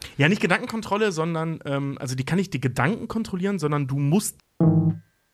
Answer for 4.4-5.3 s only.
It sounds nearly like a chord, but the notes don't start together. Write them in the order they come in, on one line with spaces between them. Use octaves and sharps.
E3 D#3 G#2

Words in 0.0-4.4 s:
Ja, nicht Gedankenkontrolle, sondern, ähm, also die kann nicht die Gedanken kontrollieren, sondern du musst